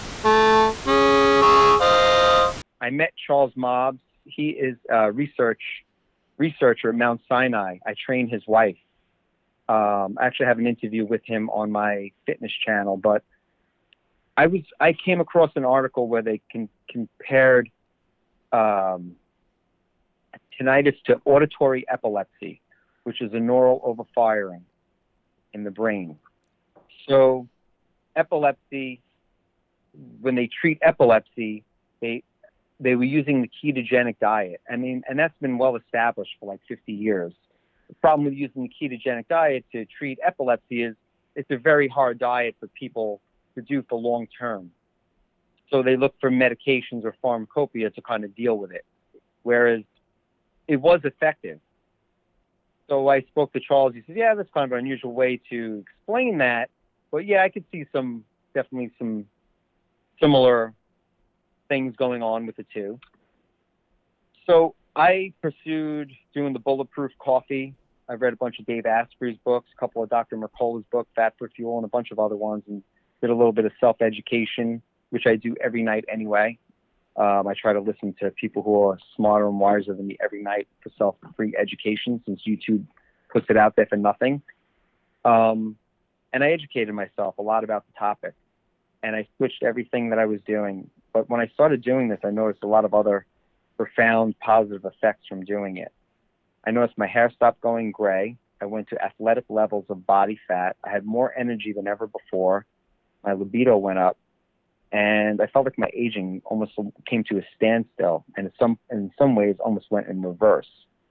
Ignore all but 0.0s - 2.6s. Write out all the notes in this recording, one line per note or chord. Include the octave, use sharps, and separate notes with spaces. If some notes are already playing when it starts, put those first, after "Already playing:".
A3
C#4 G#4
G#4 C#6 E6
C5 D#5 F5